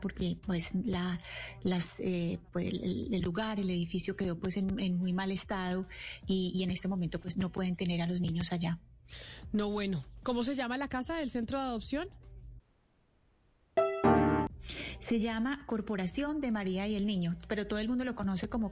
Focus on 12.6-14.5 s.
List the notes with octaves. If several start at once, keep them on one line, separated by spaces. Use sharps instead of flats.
G4 E5 E6
E2 A#2 D#3 A3 A#3 D4 G4 A5